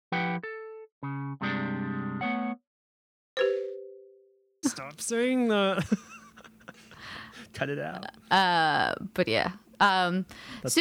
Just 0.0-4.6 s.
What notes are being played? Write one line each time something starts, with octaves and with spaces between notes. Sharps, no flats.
F3 E4 G4 B4 F#5 G5
A4
C#3
G2 C3 G3 G#3 D4
A3 B3 C#5 F#5
G4 B4 C5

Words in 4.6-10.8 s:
"Stop saying that. Cut it out." But yeah. Um, so